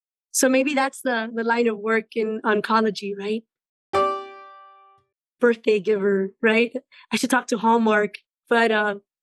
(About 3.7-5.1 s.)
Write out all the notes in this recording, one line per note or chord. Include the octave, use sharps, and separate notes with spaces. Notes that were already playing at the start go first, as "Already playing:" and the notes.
G4 D5